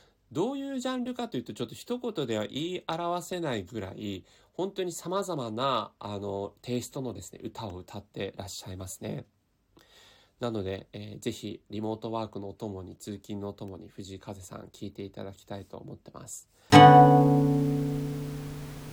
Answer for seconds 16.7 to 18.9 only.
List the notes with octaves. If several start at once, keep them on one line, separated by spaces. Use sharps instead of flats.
D3 B3 C#4 F#5